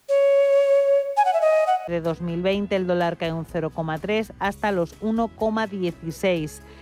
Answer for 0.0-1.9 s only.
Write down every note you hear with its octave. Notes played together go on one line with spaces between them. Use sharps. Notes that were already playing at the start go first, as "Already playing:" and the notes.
C#5
G#5
F#5
E5
D#5
F#5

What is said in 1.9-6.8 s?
de 2020. El dólar cae un 0,3 hasta los 1,16